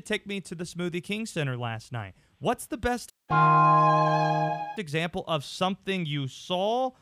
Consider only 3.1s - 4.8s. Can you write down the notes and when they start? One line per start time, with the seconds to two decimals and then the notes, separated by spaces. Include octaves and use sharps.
3.31 D#3 F4 G#5